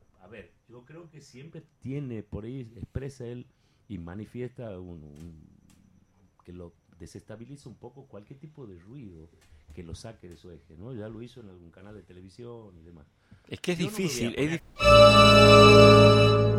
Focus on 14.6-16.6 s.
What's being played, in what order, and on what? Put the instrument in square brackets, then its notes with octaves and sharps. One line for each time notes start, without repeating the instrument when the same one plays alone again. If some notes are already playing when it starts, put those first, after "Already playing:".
[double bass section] A1 G#3 [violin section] D5 E6